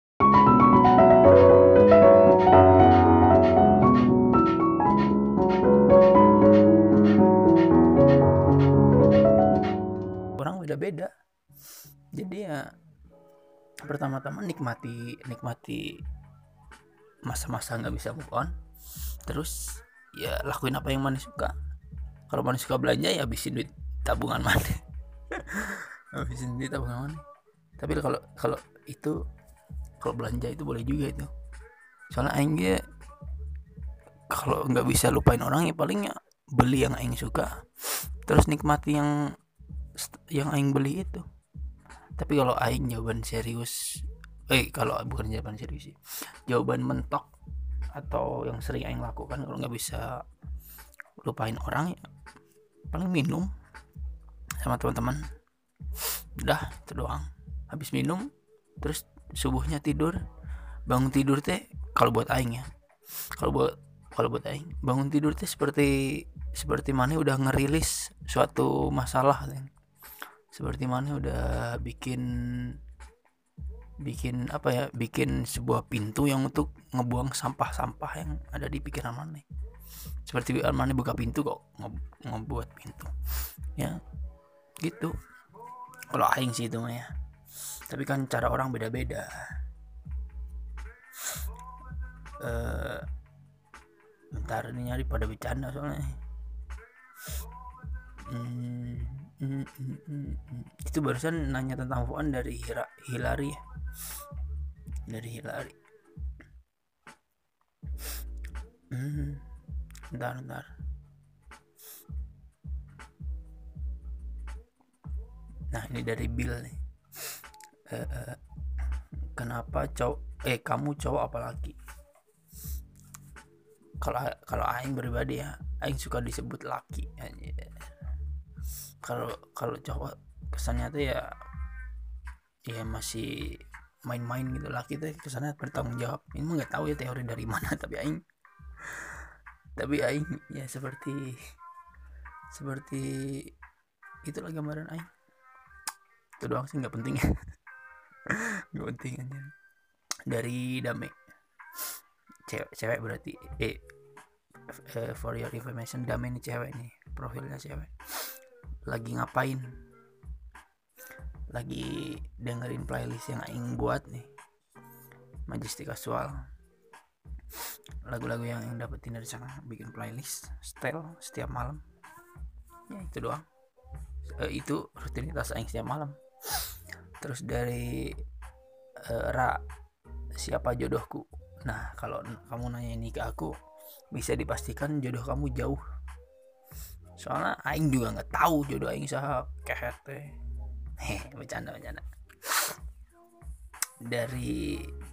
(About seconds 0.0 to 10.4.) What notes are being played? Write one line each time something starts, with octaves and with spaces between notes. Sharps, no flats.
C#2 C#6
B5
B2 E6
C#6
F#3 B5
F#5
F#3 E5
E5
F#2 C#5
B4
C#5
F#2 B4
G#2 B4
E5
F#3 C#5
F#3
F#5
F#2 E5
E2 F#5
E2
F#5
F#3 E5
C#2 F#5
B2 C#6
F#3
E3 E6
E3 C#6
G#5
C#2 B5
C#2
F#3
C#2 B4
F#3 C#5
G#2 B5
G#2 C#5
E3
G#2
F#3
E3
E2
C#3 C#5
F#2
C#3
C#2
B4
G#2 C#5
C#5
G#2 E5
F#5
F#3